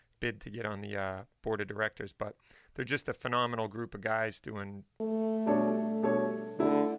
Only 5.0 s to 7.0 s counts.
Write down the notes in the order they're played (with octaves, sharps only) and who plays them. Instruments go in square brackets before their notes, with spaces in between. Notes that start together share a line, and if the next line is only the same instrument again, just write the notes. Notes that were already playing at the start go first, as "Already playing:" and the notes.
Already playing: [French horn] A3
[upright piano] B2 G3 D4 A4 C#5
B2 G3 D4 A4 C#5
[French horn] D3 [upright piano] A3 E4 A4